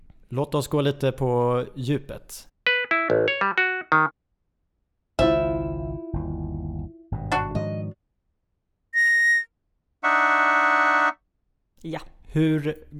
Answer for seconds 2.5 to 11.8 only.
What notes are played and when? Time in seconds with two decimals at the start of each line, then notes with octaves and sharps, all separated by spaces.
2.67 B4
2.91 E4
3.10 A1
3.28 C#5
3.41 G3
3.58 F#4
3.92 D#3
5.19 G#1 C#2 G#2 E4 F4 C5 E5
6.13 G1 D#2
7.12 G#1 G2 B2
7.32 D4 F#4
7.55 G#2 D#3 F3 D#5
8.94 A#6
10.03 D4 D#4 E5 F#5 C#6